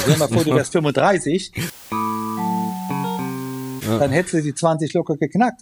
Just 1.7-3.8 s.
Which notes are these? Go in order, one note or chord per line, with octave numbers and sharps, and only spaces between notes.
A2 B5 D6 D#6
F#3 A5
C#3
A#4
C3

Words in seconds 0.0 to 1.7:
Stell dir mal vor, du wärst 35,